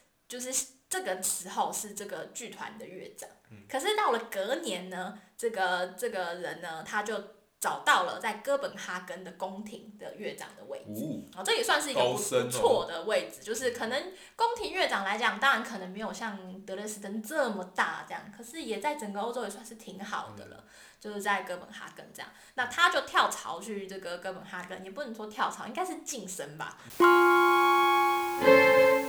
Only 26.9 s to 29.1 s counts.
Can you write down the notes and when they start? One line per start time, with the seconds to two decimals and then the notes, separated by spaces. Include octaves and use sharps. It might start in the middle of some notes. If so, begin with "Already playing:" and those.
27.00 F4 G#5 C6 C#6 F6
28.41 C#4 A4 C5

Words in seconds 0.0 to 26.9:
就是这个时候是这个剧团的乐长，可是到了隔年呢，这个这个人呢他就找到了在哥本哈根的宫廷的乐长的位置。哦，哦，这也算是一个不错的位置，就是可能宫廷乐长来讲，当然可能没有像德累斯登这么大这样，可是也在整个欧洲也算是挺好的了，就是在哥本哈根这样。那他就跳槽去这个哥本哈根，也不能说跳槽，应该是晋升吧。